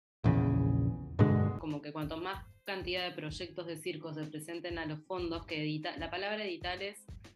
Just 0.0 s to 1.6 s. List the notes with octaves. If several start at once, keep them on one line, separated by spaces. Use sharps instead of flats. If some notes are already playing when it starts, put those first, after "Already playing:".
A#1 E2 C#3
G2 B2 D3 G#3